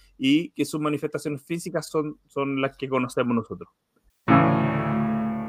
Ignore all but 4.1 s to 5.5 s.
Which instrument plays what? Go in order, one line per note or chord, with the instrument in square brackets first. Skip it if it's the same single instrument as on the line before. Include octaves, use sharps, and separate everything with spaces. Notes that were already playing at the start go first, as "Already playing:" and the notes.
[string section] D2 [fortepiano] A2 C#3 E3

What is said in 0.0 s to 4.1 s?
y que sus manifestaciones físicas son, son las que conocemos nosotros.